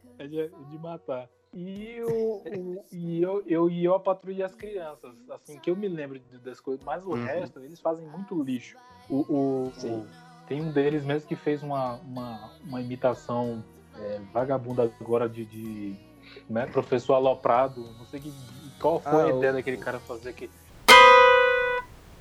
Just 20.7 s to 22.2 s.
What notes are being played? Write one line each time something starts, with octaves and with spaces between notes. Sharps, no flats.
B4 C5 D#6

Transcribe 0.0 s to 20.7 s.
é de, de matar. E, o, o, e eu, eu, e eu a patrulha as crianças, assim, que eu me lembro das coisas, mas o uhum. resto, eles fazem muito lixo. O, o, o, tem um deles mesmo que fez uma, uma, uma imitação é, vagabunda agora de, de né, professor aloprado, não sei que, qual foi ah, a ideia daquele cara fazer que